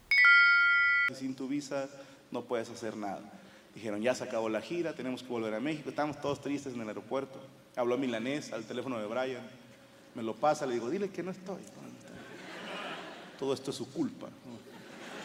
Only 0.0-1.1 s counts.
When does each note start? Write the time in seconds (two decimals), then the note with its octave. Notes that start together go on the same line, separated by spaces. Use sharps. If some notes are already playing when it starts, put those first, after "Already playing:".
0.11 C#7
0.18 B6
0.25 F6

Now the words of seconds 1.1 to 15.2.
y sin tu visa no puedes hacer nada. Dijeron, ya se acabó la gira, tenemos que volver a México, estábamos todos tristes en el aeropuerto. Habló milanés al teléfono de Brian, me lo pasa, le digo, dile que no estoy. Todo esto es su culpa.